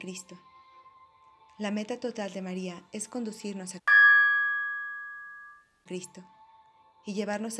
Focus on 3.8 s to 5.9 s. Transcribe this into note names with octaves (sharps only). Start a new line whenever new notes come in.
D6 G#6 A6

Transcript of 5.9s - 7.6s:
Cristo y llevarnos